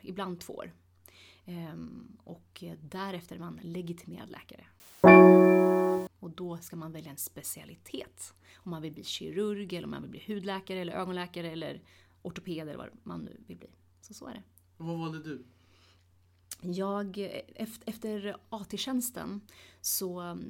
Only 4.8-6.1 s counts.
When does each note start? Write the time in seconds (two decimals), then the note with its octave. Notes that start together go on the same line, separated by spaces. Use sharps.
5.04 F#3 E4 G#5 C#6 A6 D7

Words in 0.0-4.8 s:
ibland två år. Ehm, och därefter är man legitimerad läkare.